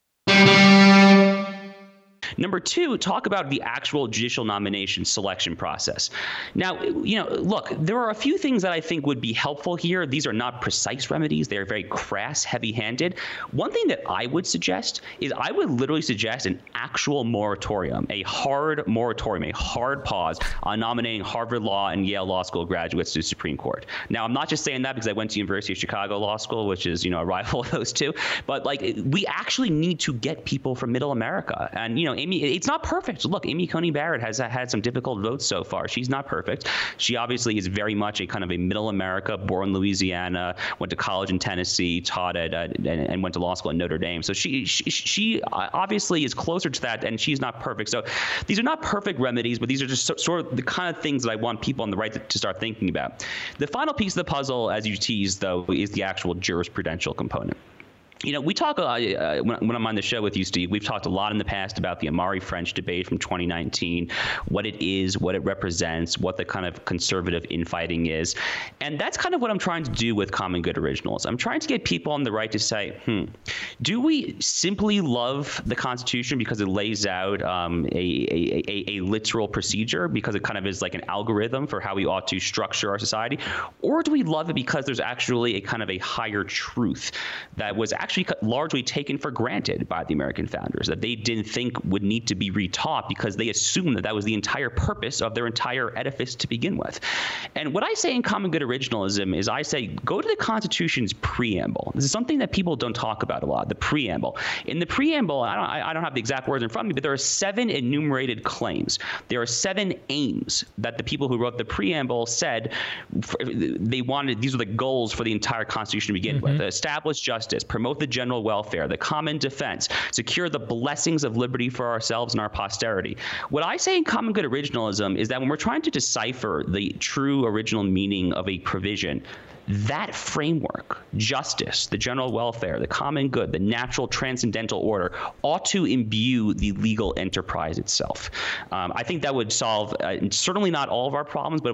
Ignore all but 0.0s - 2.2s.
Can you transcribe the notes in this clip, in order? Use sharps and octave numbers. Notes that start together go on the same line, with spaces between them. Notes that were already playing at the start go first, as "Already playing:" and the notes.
G3
G3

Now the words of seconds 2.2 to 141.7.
Number two, talk about the actual judicial nomination selection process. Now, you know, look, there are a few things that I think would be helpful here. These are not precise remedies, they're very crass, heavy handed. One thing that I would suggest is I would literally suggest an actual moratorium, a hard moratorium, a hard pause on nominating Harvard Law and Yale Law School graduates to the Supreme Court. Now, I'm not just saying that because I went to University of Chicago Law School, which is, you know, a rival of those two, but like we actually need to get people from middle America. And, you know, Amy, it's not perfect. Look, Amy Coney Barrett has had some difficult difficult votes so far. She's not perfect. She obviously is very much a kind of a middle America, born Louisiana, went to college in Tennessee, taught at uh, and, and, went to law school at Notre Dame. So she, she she obviously is closer to that, and she's not perfect. So these are not perfect remedies, but these are just so, sort of the kind of things that I want people on the right to, to start thinking about. The final piece of the puzzle, as you teased, though, is the actual jurisprudential component you know, we talk uh, when, when, I'm on the show with you, Steve. We've talked a lot in the past about the Ahmari French debate from 2019, what it is, what it represents, what the kind of conservative infighting is, and that's kind of what I'm trying to do with Common Good Originals. I'm trying to get people on the right to say, hmm, do we simply love the Constitution because it lays out um, a, a, a, a literal procedure because it kind of is like an algorithm for how we ought to structure our society, or do we love it because there's actually a kind of a higher truth that was actually largely taken for granted by the American founders, that they didn't think would need to be retaught because they assumed that that was the entire purpose of their entire edifice to begin with. And what I say in common good originalism is I say go to the Constitution's preamble. This is something that people don't talk about a lot, the preamble. In the preamble, I don't, I don't have the exact words in front of me, but there are seven enumerated claims. There are seven aims that the people who wrote the preamble said they wanted, these are the goals for the entire Constitution to begin mm-hmm. with. Establish justice, promote the general welfare, the common defense, secure the blessings of liberty for ourselves and our posterity. What I say in common good originalism is that when we're trying to decipher the true original meaning of a provision, that framework, justice, the general welfare, the common good, the natural transcendental order, ought to imbue the legal enterprise itself. Um, I think that would solve uh, certainly not all of our problems, but it